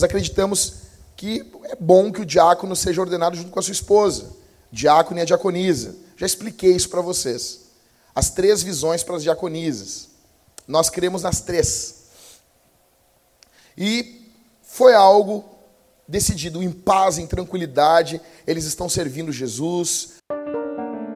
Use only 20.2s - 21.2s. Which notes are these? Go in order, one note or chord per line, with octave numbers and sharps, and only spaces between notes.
D4 D5
D4
A#4
C#4
A#3 F#5
A3